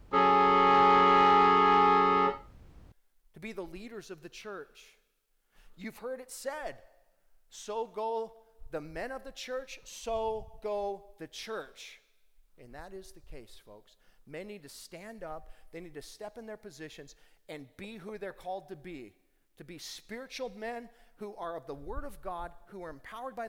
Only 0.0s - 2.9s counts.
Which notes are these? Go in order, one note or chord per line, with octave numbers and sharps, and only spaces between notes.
F#3 C#4 G#4 A4